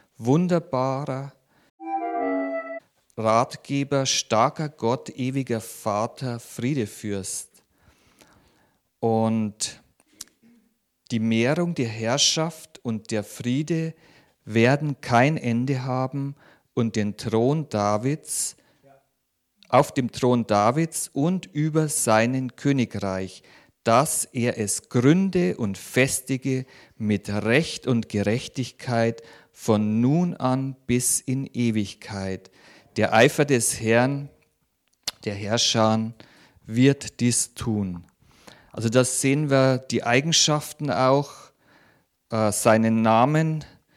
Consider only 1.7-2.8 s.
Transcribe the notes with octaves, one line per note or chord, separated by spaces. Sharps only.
E4 G5
G4 A#4 F5
C#4 E5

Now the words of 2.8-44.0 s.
Ratgeber, starker Gott, ewiger Vater, Friedefürst. Und die Mehrung der Herrschaft und der Friede werden kein Ende haben und den Thron Davids, auf dem Thron Davids und über seinen Königreich, dass er es gründe und festige mit Recht und Gerechtigkeit von nun an bis in Ewigkeit. Der Eifer des Herrn, der Herrscher, wird dies tun. Also das sehen wir die Eigenschaften auch, äh, seinen Namen,